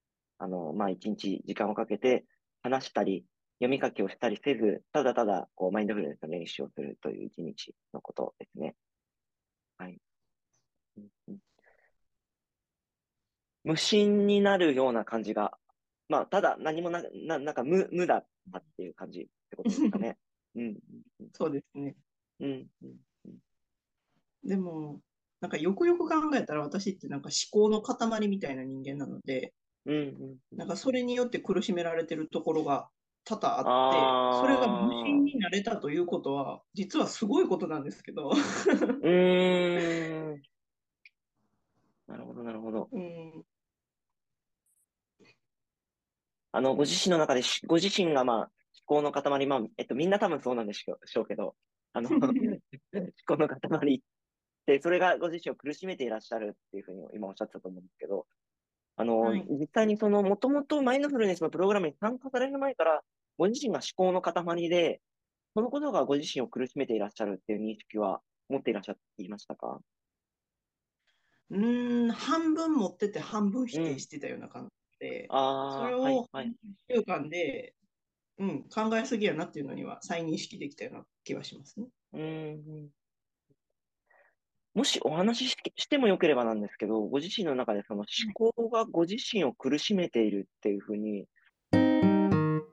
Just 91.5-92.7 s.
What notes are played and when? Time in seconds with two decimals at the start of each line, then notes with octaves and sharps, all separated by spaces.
91.73 C4 D#4
92.02 G3
92.31 D#3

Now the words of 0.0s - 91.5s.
あの、まあ、1日時間をかけて 話したり、読み書きをしたりせず、ただただ、こう、マインドフルネスの練習をするという1日のことですね。はい。無心になるような感じが、まあ、ただ何もな、な、なんか無、無だったっていう感じってことですかね。うん、そうですね。うん。でも、なんかよくよく考えたら私ってなんか思考の塊みたいな人間なので、うん、うん。なんかそれによって苦しめられてるところが多々あって、それが無心になれたということは、実はすごいことなんですけど、うーん。なるほど、なるほど。うん、あの、ご自身の中でし、ご自身がまあ、思考の塊、まあ、えっと、みんな多分そうなんでしょうしょうけど、あの、 思考の塊って、それがご自身を苦しめていらっしゃるっていうふうに今おっしゃってたと思うんですけど、あの、はい実際にその、もともとマインドフルネスのプログラムに参加される前から、ご自身が思考の塊で、そのことがご自身を苦しめていらっしゃるっていう認識は持っていらっしゃっていましたか？うーん、半分持ってて半分否定してたような感じで、ああ、それはい、をはい。習慣で、うん、考えすぎやなっていうのには再認識できたような気はしますね。うーん。もしお話しししてもよければなんですけど、ご自身の中でその思考がご自身を苦しめているっていうふうに